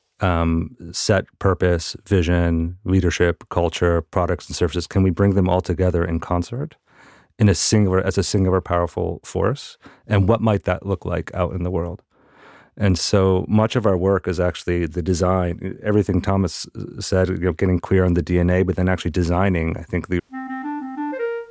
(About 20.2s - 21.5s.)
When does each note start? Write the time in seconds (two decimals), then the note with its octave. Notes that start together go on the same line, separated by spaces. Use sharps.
20.31 C4
20.48 C4
20.63 D4
20.80 C4
20.97 D4
21.13 C5
21.19 A#4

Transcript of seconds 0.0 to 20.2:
um, set purpose, vision, leadership, culture, products, and services? Can we bring them all together in concert in a singular as a singular powerful force? And what might that look like out in the world? And so much of our work is actually the design, everything Thomas said, you know, getting clear on the DNA, but then actually designing, I think, the